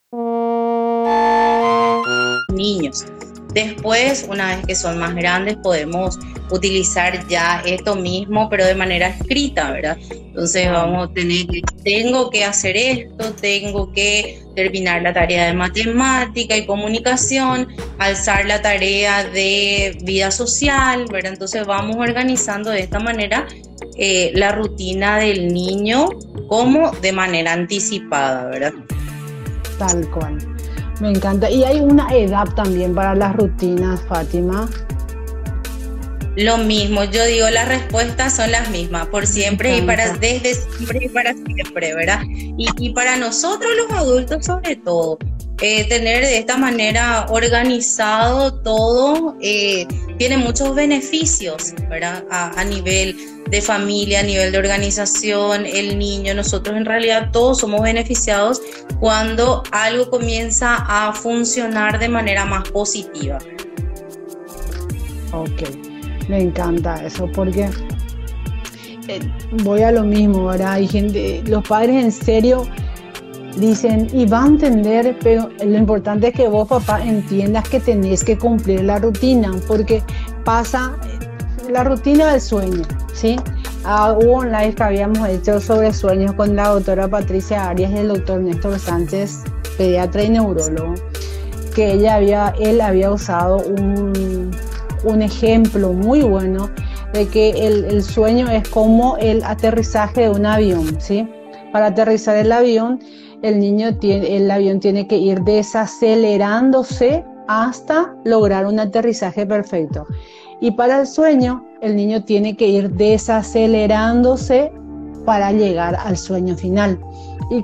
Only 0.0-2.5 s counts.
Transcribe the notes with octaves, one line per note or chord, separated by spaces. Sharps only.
A#3
A5
C6
B2 F6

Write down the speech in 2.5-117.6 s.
niños. Después, una vez que son más grandes, podemos utilizar ya esto mismo, pero de manera escrita, ¿verdad? Entonces vamos a tener que, tengo que hacer esto, tengo que terminar la tarea de matemática y comunicación, alzar la tarea de vida social, ¿verdad? Entonces vamos organizando de esta manera eh, la rutina del niño como de manera anticipada, ¿verdad? Tal cual. Me encanta. ¿Y hay una edad también para las rutinas, Fátima? Lo mismo, yo digo, las respuestas son las mismas, por siempre y para desde siempre y para siempre, ¿verdad? Y, y para nosotros los adultos sobre todo, eh, tener de esta manera organizado todo eh, tiene muchos beneficios, ¿verdad? A, nivel de familia, a nivel de organización, el niño, nosotros en realidad todos somos beneficiados cuando algo comienza a funcionar de manera más positiva. Ok, me encanta eso porque eh, voy a lo mismo, ¿verdad? Hay gente, los padres en serio dicen, y va a entender, pero lo importante es que vos, papá, entiendas que tenés que cumplir la rutina, porque pasa la rutina del sueño, ¿sí? Ah, hubo un live que habíamos hecho sobre sueños con la doctora Patricia Arias y el doctor Néstor Sánchez, pediatra y neurólogo, que ella había, él había usado un, un ejemplo muy bueno de que el, el, sueño es como el aterrizaje de un avión, ¿sí? Para aterrizar el avión el niño tiene, el avión tiene que ir desacelerándose hasta lograr un aterrizaje perfecto. Y para el sueño, el niño tiene que ir desacelerándose para llegar al sueño final. Y